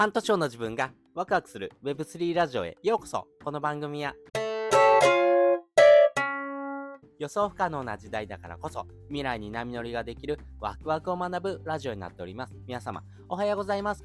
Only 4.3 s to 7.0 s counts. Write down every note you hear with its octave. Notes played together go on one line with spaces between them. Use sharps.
A3
G4 A4 B4 C#5
F4 C#5 F5 G#5
C#5 D5 E5
C#4